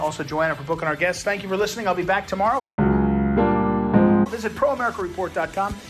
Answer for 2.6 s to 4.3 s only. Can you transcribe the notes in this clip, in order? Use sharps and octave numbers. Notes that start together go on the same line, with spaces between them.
C#2 C#3 F#3
A#2 G3 A#3 D4
G#2 F3 G#3 C4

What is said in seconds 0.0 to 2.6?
Also, Joanna, for booking our guests. Thank you for listening. I'll be back tomorrow.